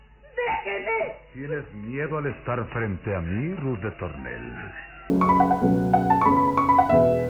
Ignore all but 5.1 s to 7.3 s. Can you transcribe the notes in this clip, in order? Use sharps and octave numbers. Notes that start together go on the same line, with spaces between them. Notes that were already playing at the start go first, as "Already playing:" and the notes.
Already playing: C#2 C#3 F#3 A3
C#6
B5
F#5
F#5
C#2 B2 F#3 A3
F#5
A5
C#6
E2 C#3 A3 B5
B5
B5
C#6
B5
F#5
E1 E2 B2 E5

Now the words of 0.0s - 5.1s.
¡Déjeme! ¿Tienes miedo al estar frente a mí, Ruth de Tornel?